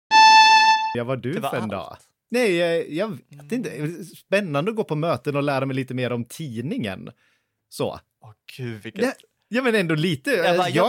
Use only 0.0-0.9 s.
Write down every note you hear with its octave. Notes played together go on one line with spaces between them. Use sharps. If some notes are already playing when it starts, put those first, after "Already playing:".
A5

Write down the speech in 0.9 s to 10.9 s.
jag var du Det var för en allt. dag? Nej, jag, jag vet inte. Spännande att gå på möten och lära mig lite mer om tidningen. Så. Åh gud, vilket... Ja, ja men ändå lite. Jag, bara, Eh, jag,